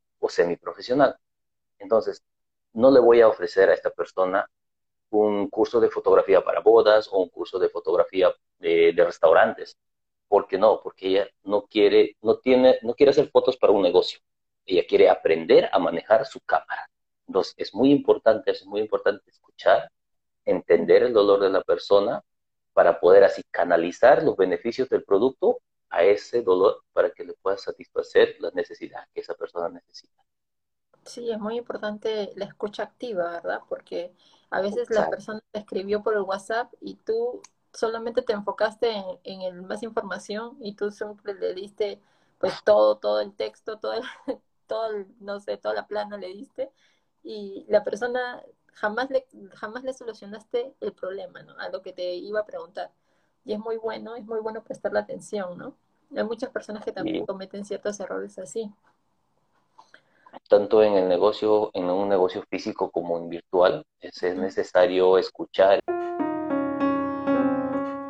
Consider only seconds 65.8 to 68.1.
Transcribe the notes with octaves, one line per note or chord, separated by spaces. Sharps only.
F4
D#4
C#4
C#4
C#4
C4
C#4
C#4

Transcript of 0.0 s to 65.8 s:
o semiprofesional. Entonces, no le voy a ofrecer a esta persona un curso de fotografía para bodas o un curso de fotografía de, de restaurantes. ¿Por qué no? Porque ella no quiere, no tiene, no quiere hacer fotos para un negocio. Ella quiere aprender a manejar su cámara. Entonces, es muy importante, es muy importante escuchar, entender el dolor de la persona para poder así canalizar los beneficios del producto a ese dolor para que le pueda satisfacer las necesidades que esa persona necesita. Sí, es muy importante la escucha activa, ¿verdad? Porque a veces la persona te escribió por el WhatsApp y tú solamente te enfocaste en, el más información y tú siempre le diste pues todo, todo el texto, todo el, todo no sé, toda la plana le diste y la persona jamás le, jamás le solucionaste el problema, ¿no? A lo que te iba a preguntar. Y es muy bueno, es muy bueno prestar la atención, ¿no? Hay muchas personas que también cometen ciertos errores así. Tanto en el negocio, en un negocio físico como en virtual, es, es necesario escuchar,